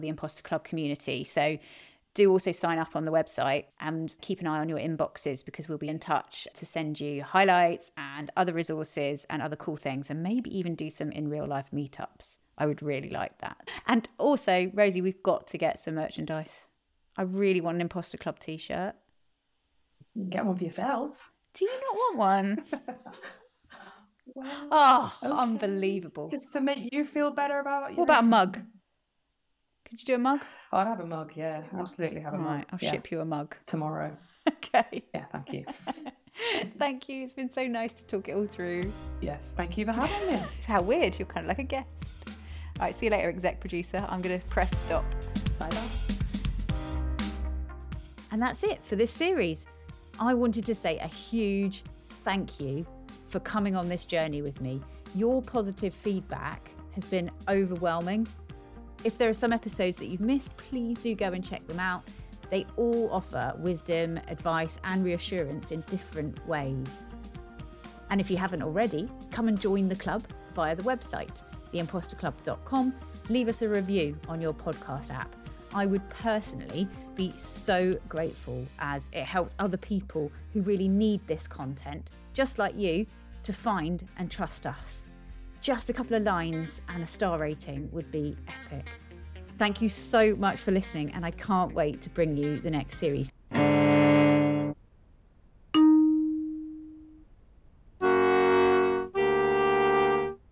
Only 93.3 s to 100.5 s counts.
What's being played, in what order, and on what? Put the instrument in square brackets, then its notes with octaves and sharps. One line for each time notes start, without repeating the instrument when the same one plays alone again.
[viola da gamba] G#2 D3
[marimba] D#4
[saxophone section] F#2 A#3 F#4
D2 A#3 G4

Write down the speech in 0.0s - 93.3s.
the imposter club community. So do also sign up on the website and keep an eye on your inboxes because we'll be in touch to send you highlights and other resources and other cool things and maybe even do some in real life meetups. I would really like that. And also rosie we've got to get some merchandise. I really want an imposter club t-shirt Get one for yourself. Do you not want one? well, oh, okay. unbelievable. Just to make you feel better about What about a mug? Could you do a mug? Oh, I'd have a mug, yeah. Absolutely have a mug. I'll yeah. ship you a mug. Tomorrow. okay. Yeah, thank you. thank you. It's been so nice to talk it all through. Yes, thank you for having me. How weird. You're kind of like a guest. All right, see you later, exec producer. I'm going to press stop. Bye bye. And that's it for this series. I wanted to say a huge thank you for coming on this journey with me. Your positive feedback has been overwhelming. If there are some episodes that you've missed, please do go and check them out. They all offer wisdom, advice, and reassurance in different ways. And if you haven't already, come and join the club via the website, theimposterclub.com. Leave us a review on your podcast app. I would personally be so grateful as it helps other people who really need this content, just like you, to find and trust us. Just a couple of lines and a star rating would be epic. Thank you so much for listening, and I can't wait to bring you the next series